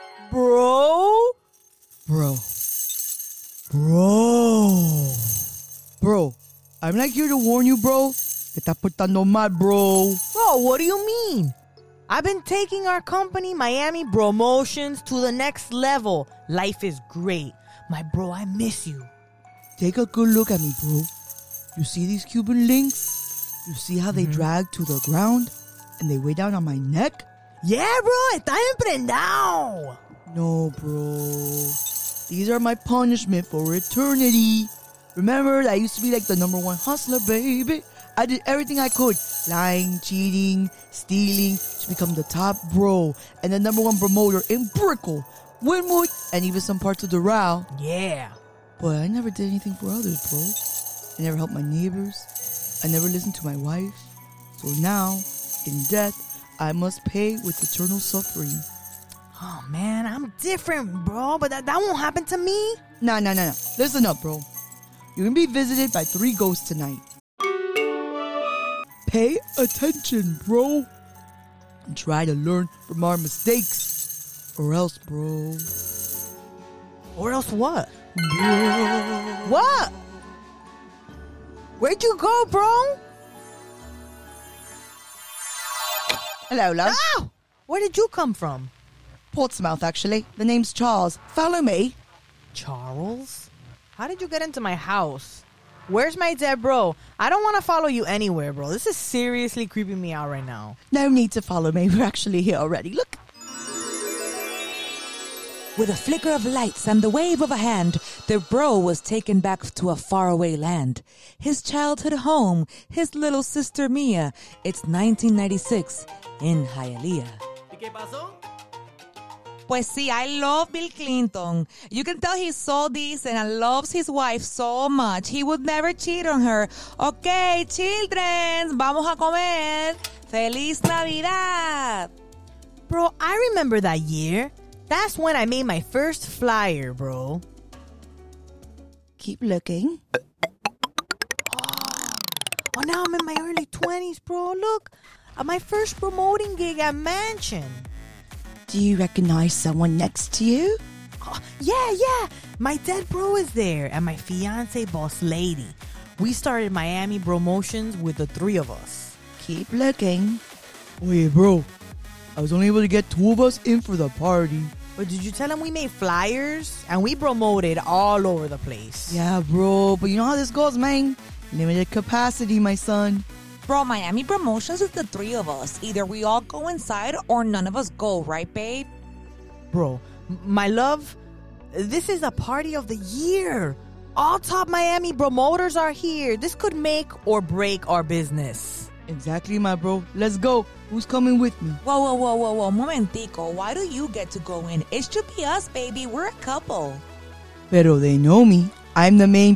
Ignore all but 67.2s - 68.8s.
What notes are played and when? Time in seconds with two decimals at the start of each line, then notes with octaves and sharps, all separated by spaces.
67.40 F#4 G4 D6 C#7
67.76 D4 A4 C#7 F7
68.13 D5 E5
68.43 D#6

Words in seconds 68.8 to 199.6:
Pay attention, bro. And try to learn from our mistakes. Or else, bro. Or else what? Bro. What? Where'd you go, bro? Hello, love. Ow! Where did you come from? Portsmouth, actually. The name's Charles. Follow me. Charles? How did you get into my house? Where's my dead bro? I don't want to follow you anywhere, bro. This is seriously creeping me out right now. No need to follow me. We're actually here already. Look. With a flicker of lights and the wave of a hand, the bro was taken back to a faraway land. His childhood home, his little sister Mia. It's 1996 in Hialeah. ¿Qué pasó? Pues sí, I love Bill Clinton. You can tell he's so decent and loves his wife so much. He would never cheat on her. Okay, children, vamos a comer. Feliz Navidad. Bro, I remember that year. That's when I made my first flyer, bro. Keep looking. Oh, now I'm in my early 20s, bro. Look, my first promoting gig at Mansion. Do you recognize someone next to you? Oh, yeah, yeah. My dead bro is there and my fiance boss lady. We started Miami Promotions with the three of us. Keep looking. Wait, bro. I was only able to get two of us in for the party. But did you tell him we made flyers? And we promoted all over the place. Yeah, bro. But you know how this goes, man. Limited capacity, my son. Bro, Miami Promotions is the three of us. Either we all go inside or none of us go, right, babe? Bro, m- my love, this is a party of the year. All top Miami promoters are here. This could make or break our business. Exactly, my bro. Let's go. Who's coming with me? Whoa, whoa, whoa, whoa, whoa, momentico. Why do you get to go in? It should be us, baby. We're a couple. Pero they know me. I'm the main